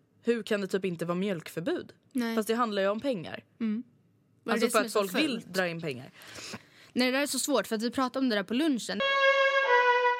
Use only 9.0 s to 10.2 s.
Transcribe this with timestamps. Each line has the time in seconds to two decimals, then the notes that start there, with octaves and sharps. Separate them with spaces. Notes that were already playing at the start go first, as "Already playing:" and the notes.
Already playing: C#5
9.65 B4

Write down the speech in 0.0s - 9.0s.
Hur kan det typ inte vara mjölkförbud? Nej. Fast det handlar ju om pengar. Det Alltså för att folk vill dra in pengar. Nej, det där är så svårt för att vi pratade om det där på lunchen.